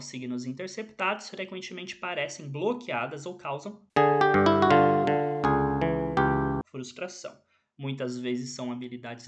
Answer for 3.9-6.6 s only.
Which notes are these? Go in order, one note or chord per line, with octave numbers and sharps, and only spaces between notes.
D3 G#4
G4
G2
E4
F#4
D3 F4
D3
C#2 G#4
E3
C#2 G4